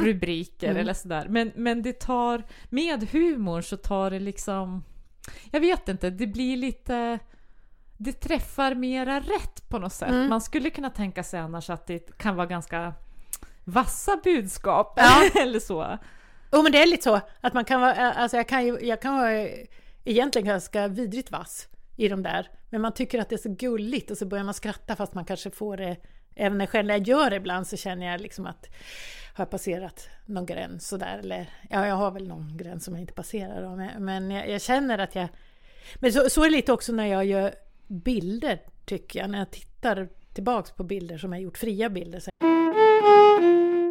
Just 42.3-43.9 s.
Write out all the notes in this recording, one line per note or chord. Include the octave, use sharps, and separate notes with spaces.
E4
A4
G#4
F4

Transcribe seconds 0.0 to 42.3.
rubriker mm. eller sådär. Men, men det tar... Med humor så tar det liksom... Jag vet inte, det blir lite det träffar mera rätt på något sätt. Mm. Man skulle kunna tänka sig annars att det kan vara ganska vassa budskap ja. eller så. Jo men det är lite så att man kan vara, alltså jag kan ju, jag kan vara egentligen ganska vidrigt vass i de där. Men man tycker att det är så gulligt och så börjar man skratta fast man kanske får det, även när själv jag gör det ibland så känner jag liksom att har jag passerat någon gräns sådär eller ja jag har väl någon gräns som jag inte passerar då, men, men jag, jag, känner att jag men så, så är det lite också när jag gör bilder tycker jag, när jag tittar tillbaks på bilder som jag gjort, fria bilder, så